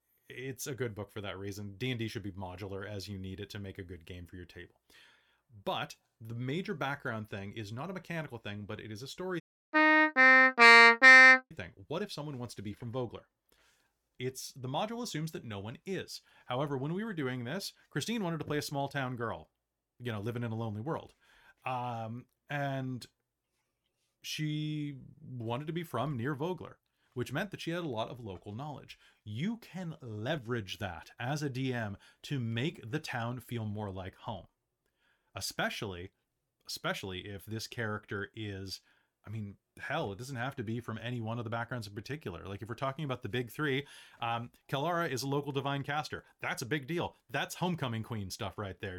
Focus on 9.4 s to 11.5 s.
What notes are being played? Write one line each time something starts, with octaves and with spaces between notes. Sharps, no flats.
D#4
C4
A#3
C4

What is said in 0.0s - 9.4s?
It's a good book for that reason. D&D should be modular as you need it to make a good game for your table. But the major background thing is not a mechanical thing, but it is a story